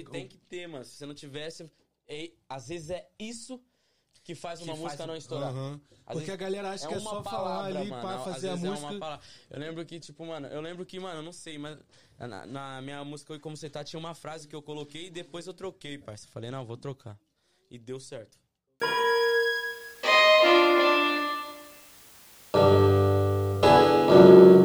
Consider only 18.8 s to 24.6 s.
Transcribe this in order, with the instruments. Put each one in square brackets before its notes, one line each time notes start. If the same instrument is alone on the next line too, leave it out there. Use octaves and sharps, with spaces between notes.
[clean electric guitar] A#4 B5 [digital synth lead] G#6
[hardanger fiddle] D#5 C6
D4 F4
D4
[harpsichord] G2 D3
D3 B3 E4 G#4
C#2 F#2 D3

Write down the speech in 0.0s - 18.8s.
Que tem que ter, mano. Se você não tivesse. É- às vezes é isso que faz uma Que música faz- não estourar. Às Porque vezes a galera acha que é uma só falar ali mano. pra fazer a é uma música. palavra. Eu lembro que, tipo, mano, eu lembro que, mano, eu não sei, mas na, na minha música Oi Como Você Tá tinha uma frase que eu coloquei e depois eu troquei, parça. Falei, não, vou trocar. E deu certo.